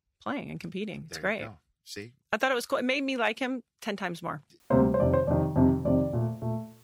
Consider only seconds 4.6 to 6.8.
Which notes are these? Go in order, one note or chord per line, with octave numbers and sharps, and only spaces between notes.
D2 C3 G3 A#3 C5
C5
F2 C3 D#3 D5
C5
F2 C3 D#3 D5
F2 C3 D#3
F2 C3 D#3 D5
A#2 A3
A#2 A3